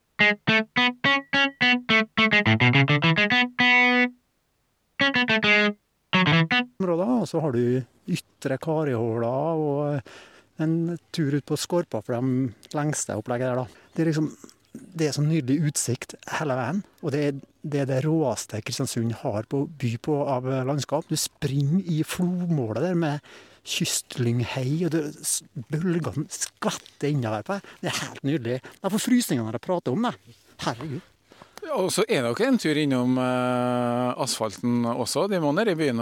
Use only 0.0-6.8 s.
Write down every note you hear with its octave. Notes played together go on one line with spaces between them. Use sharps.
G#3
A3
B3
C#4
C#4
B3
A3
A3
G#3
A2
B2
C#3
D3
E3
G#3
B3
B3
C#4
B3
A3
G#3
F#3
D3
E3
B3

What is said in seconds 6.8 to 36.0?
områder. Og så har du Ytre Karihåla og en tur ut på Skorpa for de lengste opplegget der, da. Det er liksom det er så nydelig utsikt hele veien. Og det er, det er det råeste Kristiansund har på by på av landskap. Du springer i flomålet der med kystlynghei, og bølgene skvetter innover på deg. Det er helt nydelig. Jeg får frysninger når jeg prater om det. Herregud. Og så er dere en tur innom eh, asfalten også. De må ned i byen